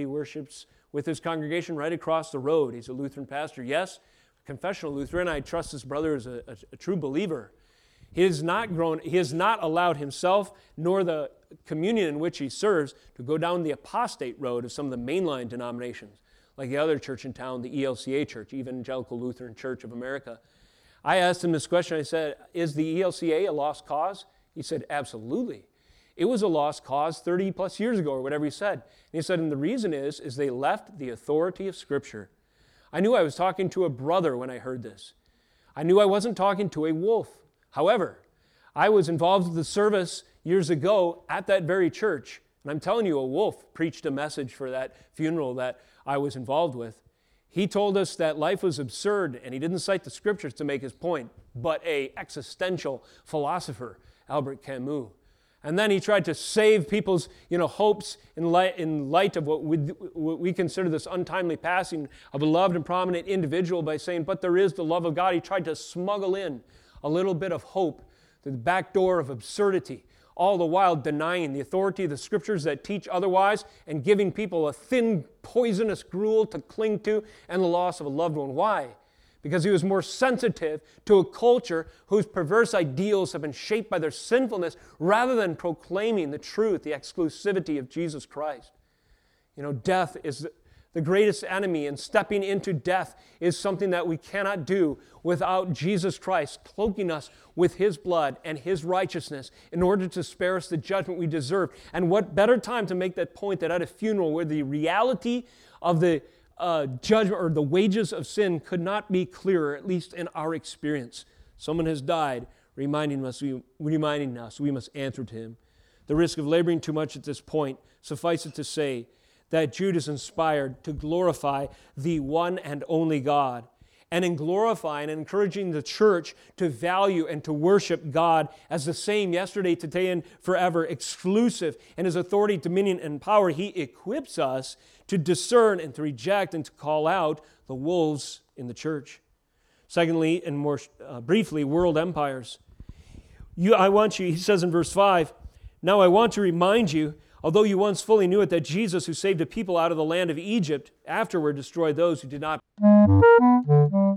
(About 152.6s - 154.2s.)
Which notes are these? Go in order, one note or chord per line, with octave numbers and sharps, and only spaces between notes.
G#3
G2
A#4
B3
D3
G3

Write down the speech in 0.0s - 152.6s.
worships with his congregation right across the road. He's a Lutheran pastor. Yes, confessional Lutheran. I trust this brother is a, a, a true believer. He has not grown, he has not allowed himself nor the communion in which he serves to go down the apostate road of some of the mainline denominations like the other church in town, the ELCA Church, Evangelical Lutheran Church of America. I asked him this question. I said, Is the ELCA a lost cause? He said, Absolutely. It was a lost cause 30 plus years ago, or whatever he said. And he said, And the reason is, is they left the authority of Scripture. I knew I was talking to a brother when I heard this. I knew I wasn't talking to a wolf. However, I was involved with the service years ago at that very church And I'm telling you, a wolf preached a message for that funeral that I was involved with. He told us that life was absurd, and he didn't cite the scriptures to make his point, but a existential philosopher, Albert Camus. And then he tried to save people's you know, hopes in light, in light of what we, what we consider this untimely passing of a loved and prominent individual by saying, But there is the love of God. He tried to smuggle in a little bit of hope through the back door of absurdity all the while denying the authority of the scriptures that teach otherwise and giving people a thin, poisonous gruel to cling to and the loss of a loved one. Why? Because he was more sensitive to a culture whose perverse ideals have been shaped by their sinfulness rather than proclaiming the truth, the exclusivity of Jesus Christ. You know, death is the greatest enemy, and stepping into death is something that we cannot do without Jesus Christ cloaking us with His blood and His righteousness in order to spare us the judgment we deserve. And what better time to make that point than at a funeral where the reality of the uh, judgment or the wages of sin could not be clearer, at least in our experience. Someone has died, reminding us, we, reminding us we must answer to Him. The risk of laboring too much at this point, suffice it to say, that Jude is inspired to glorify the one and only God. And in glorifying and encouraging the church to value and to worship God as the same yesterday, today, and forever, exclusive in his authority, dominion, and power, he equips us to discern and to reject and to call out the wolves in the church. Secondly, and more uh, briefly, world empires. You, I want you, he says in verse 5, now I want to remind you Although you once fully knew it, that Jesus, who saved a people out of the land of Egypt, afterward destroyed those who did not